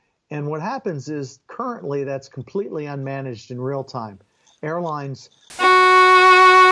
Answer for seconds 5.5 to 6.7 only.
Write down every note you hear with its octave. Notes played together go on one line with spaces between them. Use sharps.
F#4